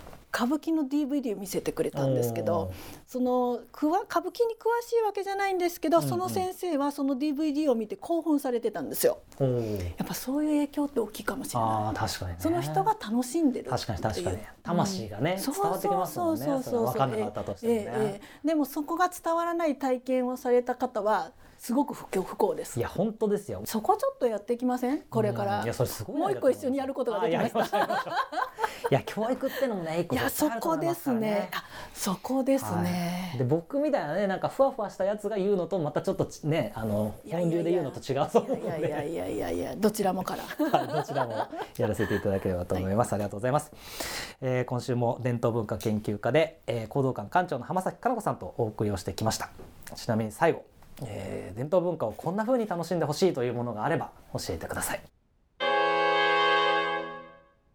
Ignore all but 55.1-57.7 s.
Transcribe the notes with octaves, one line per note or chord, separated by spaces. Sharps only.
E3 B3 G#4 C5 C#5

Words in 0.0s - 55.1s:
歌舞伎の DVD を見せてくれたんですけど そのくわ歌舞伎に詳しいわけじゃないんですけど、うんうん。その先生はその DVD を見て興奮されてたんですよ。やっぱそういう影響って大きいかもしれない。確かにね。その人が楽しんでる確かに確かに。魂がねうん。伝わってきますもんね。そうそうそうそうそれ分かんなかったとしてもね。ええええ。でもそこが伝わらない体験をされた方はすごく不幸不幸です。いや本当ですよ。そこちょっとやっていきません？これから、うん。いやそれすごいもう一個一緒にやることができました。いや教育ってのもね一個いやそこですね。あそこですね、はい。で僕みたいなねなんかふわふわしたやつが言うのとまたちょっとちねあの本流で言うのと違うと思うのいやいやでいやいやいやどちらもから。はいどちらもやらせていただければと思います、ありがとうございます、えー今週も伝統文化研究家で、えー行動館館長の浜崎かな子さんとお送りをしてきました。ちなみに最後、えー伝統文化をこんな風に楽しんでほしいというものがあれば教えてください。